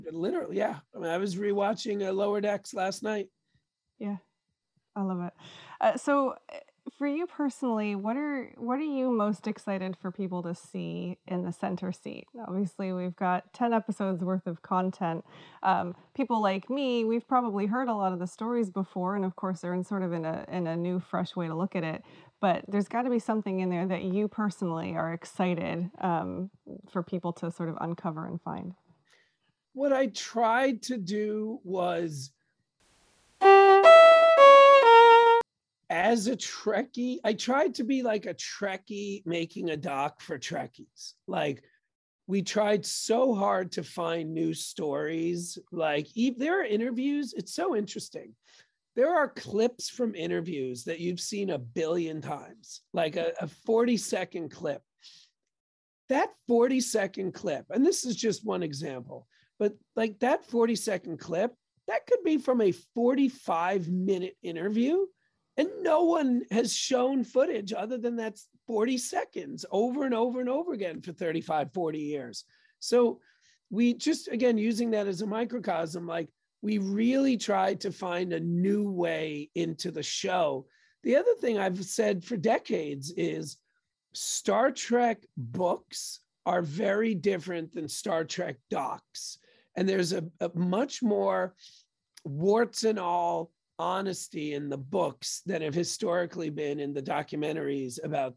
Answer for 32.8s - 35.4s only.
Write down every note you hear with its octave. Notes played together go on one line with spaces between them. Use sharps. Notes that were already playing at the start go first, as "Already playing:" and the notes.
G4
E5
C#5
A#4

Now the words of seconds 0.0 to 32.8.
literally. Yeah, I mean, I was rewatching uh, Lower Decks last night. Yeah, I love it. Uh, so for you personally, what are what are you most excited for people to see in the center seat? Obviously, we've got ten episodes worth of content. Um, people like me, we've probably heard a lot of the stories before, and of course, they're in sort of in a in a new, fresh way to look at it. But there's got to be something in there that you personally are excited um, for people to sort of uncover and find. What I tried to do was